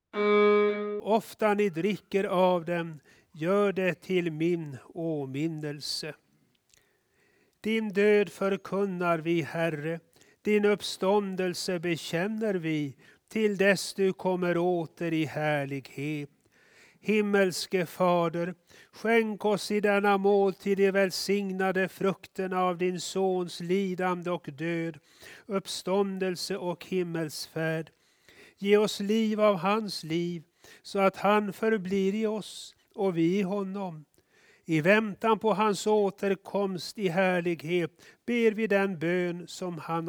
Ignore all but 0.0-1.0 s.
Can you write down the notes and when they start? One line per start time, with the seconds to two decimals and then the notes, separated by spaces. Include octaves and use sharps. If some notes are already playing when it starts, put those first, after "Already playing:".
0.14 G#3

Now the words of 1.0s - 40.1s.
ofta ni dricker av den, gör det till min åminnelse. Din död förkunnar vi, Herre, din uppståndelse bekänner vi till dess du kommer åter i härlighet. Himmelske Fader, skänk oss i denna måltid de välsignade frukterna av din Sons lidande och död, uppståndelse och himmelsfärd. Ge oss liv av hans liv, så att han förblir i oss och vi i honom. I väntan på hans återkomst i härlighet ber vi den bön som han